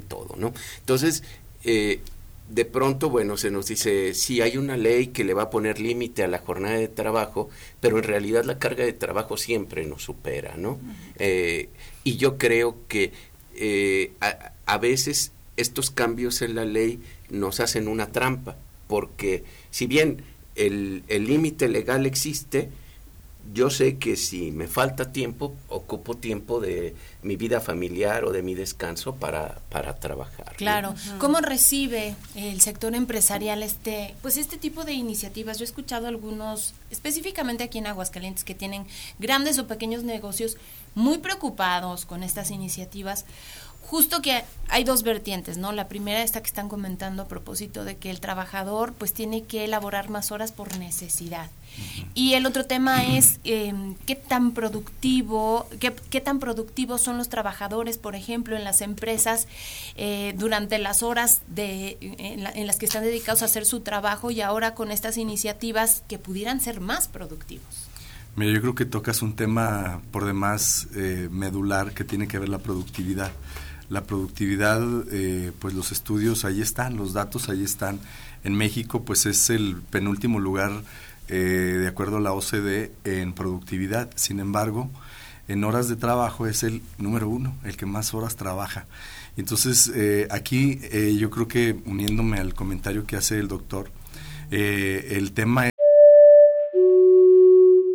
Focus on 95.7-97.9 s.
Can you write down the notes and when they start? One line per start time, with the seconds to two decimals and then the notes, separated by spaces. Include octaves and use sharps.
95.79 D5
96.74 F#4